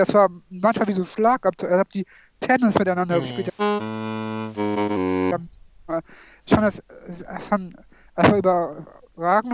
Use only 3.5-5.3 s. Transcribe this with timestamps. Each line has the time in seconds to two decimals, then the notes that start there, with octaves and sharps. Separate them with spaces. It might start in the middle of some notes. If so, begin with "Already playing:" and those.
3.60 G#3
3.79 A2
4.57 G#2
4.76 G#2
4.89 G#2
4.96 F#2